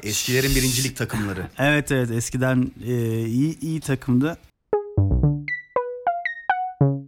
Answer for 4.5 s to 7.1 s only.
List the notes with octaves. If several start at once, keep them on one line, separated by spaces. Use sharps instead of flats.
G#4
G2
B1
D3
B6
B4
F5
A#6
F#5
C#3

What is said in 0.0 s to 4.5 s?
Eskilerin birincilik takımları. Evet evet eskiden e, iyi iyi takımdı.